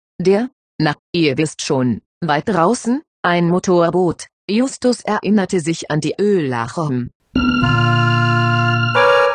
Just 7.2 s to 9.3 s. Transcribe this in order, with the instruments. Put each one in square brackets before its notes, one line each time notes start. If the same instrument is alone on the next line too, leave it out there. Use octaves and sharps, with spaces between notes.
[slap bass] D2 B3 [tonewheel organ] F6
[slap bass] A#2 D3 [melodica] F4
[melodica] A#4 G#5 [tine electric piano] B4 C#5 D6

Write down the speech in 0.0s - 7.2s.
der, na, ihr wisst schon, weit draußen, ein Motorboot. Justus erinnerte sich an die Öllache.